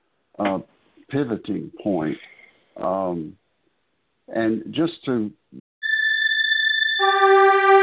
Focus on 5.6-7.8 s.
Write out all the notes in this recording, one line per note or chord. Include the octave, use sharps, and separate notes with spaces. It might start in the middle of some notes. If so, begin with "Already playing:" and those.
A6
G4